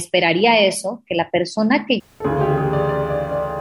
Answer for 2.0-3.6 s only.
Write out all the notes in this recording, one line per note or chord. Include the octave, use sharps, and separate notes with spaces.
A4
D2 C#3 E3 G#4
G4
G#4
D5
D5
D5
D5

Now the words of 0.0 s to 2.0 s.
esperaría eso, que la persona que